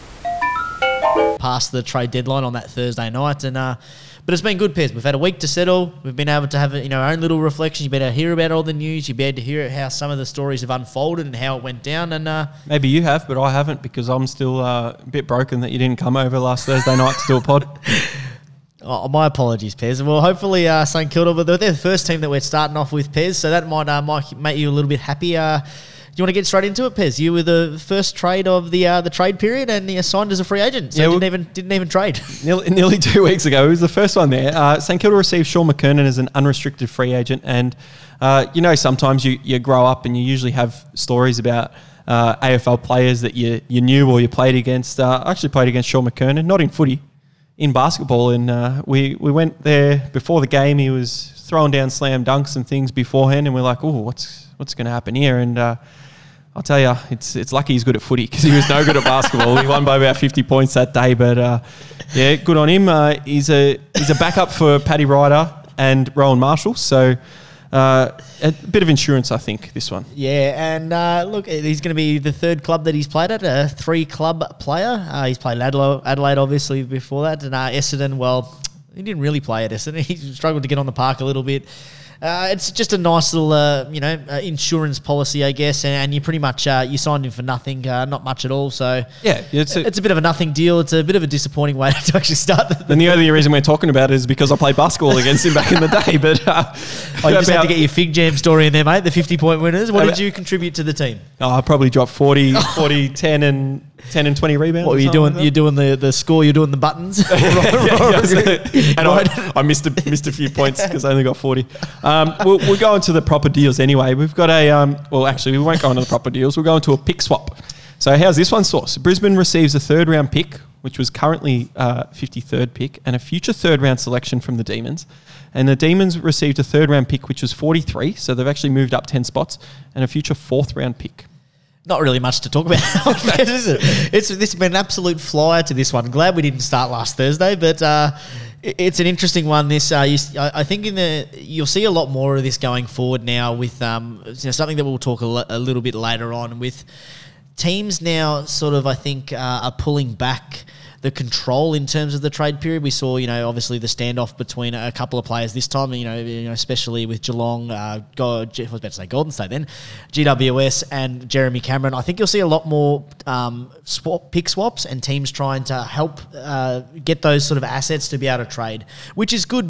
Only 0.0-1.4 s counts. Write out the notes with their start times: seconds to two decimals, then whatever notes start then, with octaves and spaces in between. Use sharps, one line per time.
0.25 F5
0.41 B5 A6 D7
0.56 E6 F6
0.82 C5 G5 F6 C#7 E7 F#7
1.02 D#5 E5 G5 A5 A#5 C6
1.15 E4 A4 C5 D5 G#5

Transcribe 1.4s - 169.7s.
past the trade deadline on that Thursday night. And uh, but it's been good, Pez. We've had a week to settle. We've been able to have you know our own little reflection. You've been able to hear about all the news. You've been able to hear how some of the stories have unfolded and how it went down. And uh, Maybe you have, but I haven't because I'm still uh, a bit broken that you didn't come over last Thursday night to do a pod. Oh, my apologies, Pez. Well, hopefully uh, St Kilda, but they're the first team that we're starting off with, Pez. So that might uh, might make you a little bit happy. Uh, you want to get straight into it, Pez? You were the first trade of the uh, the trade period, and you signed as a free agent. So Yeah, didn't even didn't even trade. nearly, nearly two weeks ago. He was the first one there. Uh, St Kilda received Shaun McKernan as an unrestricted free agent, and uh, you know sometimes you, you grow up and you usually have stories about uh, AFL players that you you knew or you played against. Uh, I actually played against Shaun McKernan, not in footy, in basketball, and uh, we we went there before the game. He was throwing down slam dunks and things beforehand, and we're like, oh, what's what's going to happen here? And uh, I'll tell you, it's it's lucky he's good at footy because he was no good at basketball. He won by about fifty points that day, but uh, yeah, good on him. Uh, he's a he's a backup for Paddy Ryder and Rowan Marshall, so uh, a bit of insurance, I think. This one. Yeah, and uh, look, he's going to be the third club that he's played at, a three club player. Uh, he's played Adelaide, Adelaide, obviously, before that. And uh, Essendon, well, he didn't really play at Essendon. He struggled to get on the park a little bit. Uh, it's just a nice little, uh, you know, uh, insurance policy, I guess, and, and you pretty much uh, you signed him for nothing, uh, not much at all. So Yeah, it's a- it's a bit of a nothing deal. It's a bit of a disappointing way to actually start. The, And the only reason we're talking about it is because I played basketball against him back in the day. But uh, oh, you just had to get your fig jam story in there, mate. The fifty point winners. What did you contribute to the team? oh, I probably dropped 40, 40, 10 and 10 and 20 rebounds. What were you doing? like You're doing the, the score. You're doing the buttons. and I, I missed a missed a few points because I only got forty. Um, we'll, we'll go into the proper deals anyway. We've got a um, well, actually, we won't go into the proper deals. We'll go into a pick swap. So how's this one source? Brisbane receives a third round pick, which was currently uh, 53rd pick, and a future third round selection from the Demons. And the Demons received a third round pick, which was 43. So they've actually moved up 10 spots, and a future fourth round pick. not really much to talk about, is it? It's this has been an absolute flyer to this one. Glad we didn't start last Thursday, but uh, it's an interesting one. This uh, you, I think in the you'll see a lot more of this going forward now with um, you know, something that we'll talk a, little bit later on with teams now. Sort of, I think, uh, are pulling back. The control in terms of the trade period, we saw, you know, obviously the standoff between a couple of players this time. You know, you know, especially with Geelong, uh, Go, I was about to say Golden State then, GWS and Jeremy Cameron. I think you'll see a lot more um, swap pick swaps and teams trying to help uh, get those sort of assets to be able to trade, which is good